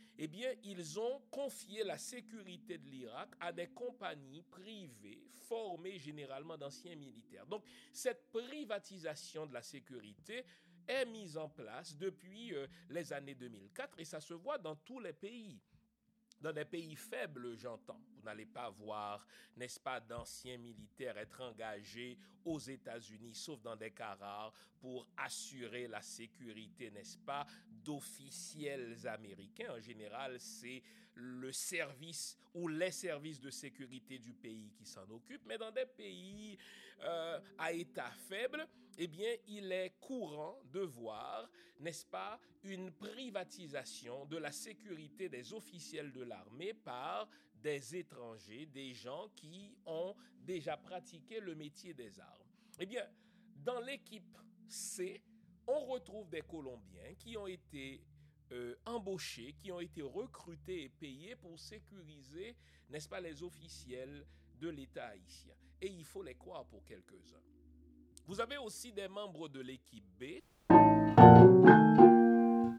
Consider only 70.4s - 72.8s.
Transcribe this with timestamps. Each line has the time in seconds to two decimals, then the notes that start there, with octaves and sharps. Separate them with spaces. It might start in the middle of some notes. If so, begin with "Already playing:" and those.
70.70 A1 D#4 A5
71.17 F1 A#2 C4 A#4 F#5 A5
71.36 C3 F#3
71.63 D#3 A3 G#5 G6
71.98 A#3 F4 G5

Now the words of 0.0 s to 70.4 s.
eh bien, ils ont confié la sécurité de l'Irak à des compagnies privées formées généralement d'anciens militaires. Donc, cette privatisation de la sécurité est mise en place depuis euh, les années 2004 et ça se voit dans tous les pays. Dans des pays faibles, j'entends. N'allez pas voir, n'est-ce pas, d'anciens militaires être engagés aux États-Unis, sauf dans des cas rares, pour assurer la sécurité, n'est-ce pas, d'officiels américains. En général, c'est le service ou les services de sécurité du pays qui s'en occupent. Mais dans des pays euh, à état faible, eh bien, il est courant de voir, n'est-ce pas, une privatisation de la sécurité des officiels de l'armée par des étrangers, des gens qui ont déjà pratiqué le métier des armes. Eh bien, dans l'équipe C, on retrouve des Colombiens qui ont été euh, embauchés, qui ont été recrutés et payés pour sécuriser, n'est-ce pas, les officiels de l'État haïtien. Et il faut les croire pour quelques-uns. Vous avez aussi des membres de l'équipe B.